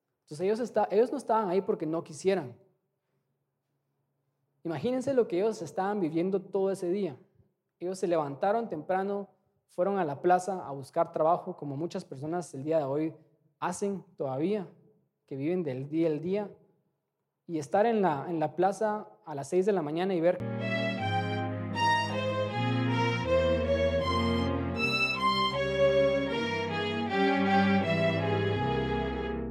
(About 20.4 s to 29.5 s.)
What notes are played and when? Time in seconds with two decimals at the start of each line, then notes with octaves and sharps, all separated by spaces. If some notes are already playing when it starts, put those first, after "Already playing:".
Already playing: A#2 G3 A#3 C#4
20.62 E5
21.00 G#2 F3 G#3 C4 G5
21.76 G#2 E3 G#3 A#5
22.14 C5
22.52 A#2 F3 C4 G#4
22.90 A#4
23.28 E2 E3 A#3 C5
23.67 C#5
24.04 F2 C3 F3 A#3 C#4 C6
24.80 C2 C3 G3 E6
25.18 C6
25.56 C#2 C#3 G3 C#5
26.32 G2 E3 A#3 A#4
26.70 G#4
27.08 G2 G3 C#4 G4
27.46 G4
27.84 G#2 E3 G3 C4 E5
28.23 G#4
28.60 C2 C3 E3 A#3